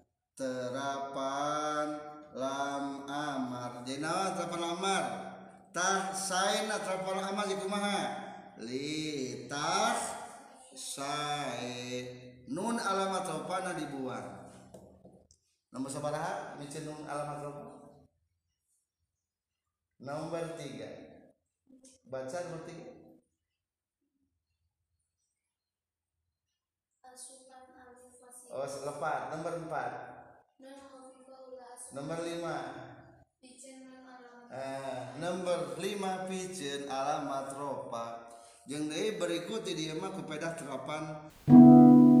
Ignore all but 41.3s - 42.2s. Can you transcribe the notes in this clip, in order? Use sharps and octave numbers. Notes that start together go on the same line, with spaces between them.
D3 B3 E4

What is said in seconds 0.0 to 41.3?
terapan lam amar. Jadi terapan amar. Tah sayina terapan amar jadi kumaha? Li tah sae. Nun alamat ropana dibuang nomor sabaraha micin nun alamat ropa nomor tiga. Baca nomor tiga. Oh lepat nomor empat. Nomor lima. Eh, nomor lima pijen alamat ropa jeng deui berikut di dieu mah kupedah terapan